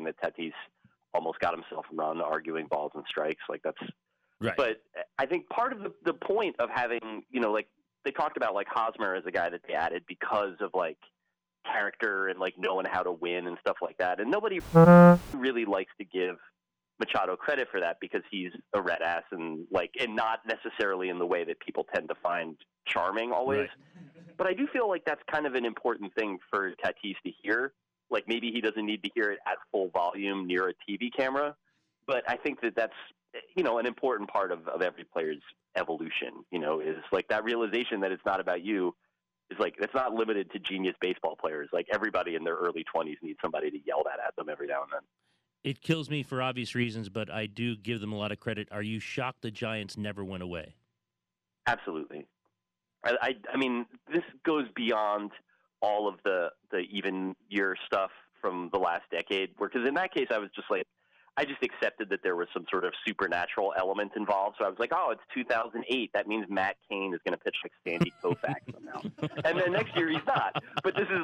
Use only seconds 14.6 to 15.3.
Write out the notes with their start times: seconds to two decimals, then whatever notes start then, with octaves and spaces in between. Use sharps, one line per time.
14.75 E3
14.86 F3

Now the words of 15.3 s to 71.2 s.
really likes to give Machado credit for that because he's a red ass and like and not necessarily in the way that people tend to find charming always. But I do feel like that's kind of an important thing for Tatis to hear. Like maybe he doesn't need to hear it at full volume near a TV camera, but I think that that's you know an important part of, of every player's evolution. You know, is like that realization that it's not about you. Is like it's not limited to genius baseball players. Like everybody in their early twenties needs somebody to yell that at them every now and then. It kills me for obvious reasons, but I do give them a lot of credit. Are you shocked the Giants never went away? Absolutely. I, I, I mean, this goes beyond all of the the even year stuff from the last decade. Because in that case, I was just like, I just accepted that there was some sort of supernatural element involved. So I was like, oh, it's 2008. That means Matt Cain is going to pitch like Sandy Koufax somehow. And then next year he's not. But this is